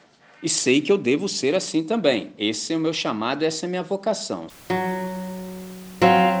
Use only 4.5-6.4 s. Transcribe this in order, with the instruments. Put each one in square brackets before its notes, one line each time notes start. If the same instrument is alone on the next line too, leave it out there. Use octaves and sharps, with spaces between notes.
[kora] F#3
[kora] F#3 C4 [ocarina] F5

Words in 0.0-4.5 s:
e sei que eu devo ser assim também. Esse é o meu chamado, essa é a minha vocação.